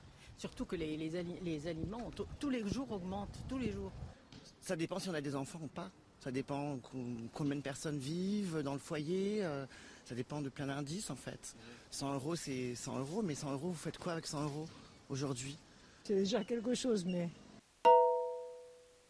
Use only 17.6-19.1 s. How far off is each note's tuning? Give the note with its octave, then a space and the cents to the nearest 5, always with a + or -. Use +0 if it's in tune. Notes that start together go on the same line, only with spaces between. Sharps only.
B4 +0 E5 +0 A#5 +0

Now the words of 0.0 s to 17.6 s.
surtout que les, les aliments tous les jours augmentent, tous les jours. Ça dépend si on a des enfants ou pas. Ça dépend combien de personnes vivent dans le foyer. Euh, ça dépend de plein d'indices en fait. 100 euros, c'est 100 euros, mais 100 euros, vous faites quoi avec 100 euros aujourd'hui? C'est déjà quelque chose, mais